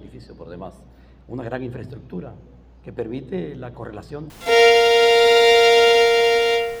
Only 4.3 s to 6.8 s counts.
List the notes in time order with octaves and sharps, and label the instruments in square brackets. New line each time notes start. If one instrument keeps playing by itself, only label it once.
[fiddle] A#4 F5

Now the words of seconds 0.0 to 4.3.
edificio por demás, una gran infraestructura que permite la correlación